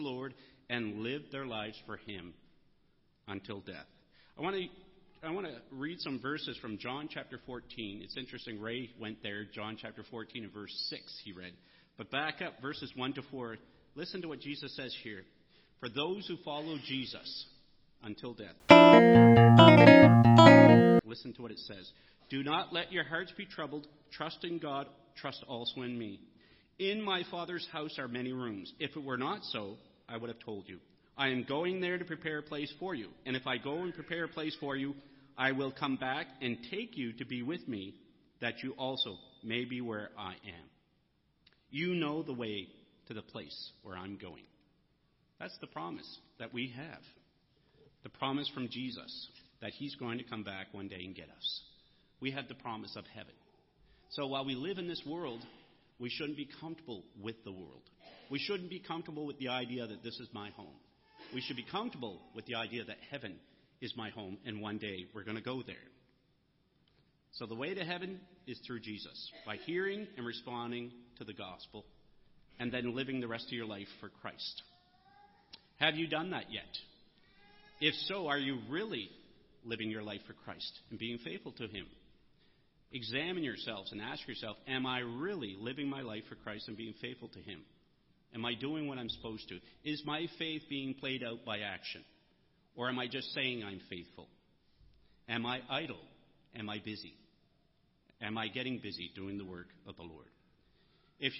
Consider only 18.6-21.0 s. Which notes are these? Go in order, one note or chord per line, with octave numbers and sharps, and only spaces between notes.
F3 D4 E4
A#3
A#2
A#2
F3 E4
D#4
A#3 D4
C#4 D#4
A#2
A#2
E4
F3 C#4 D#4
A#3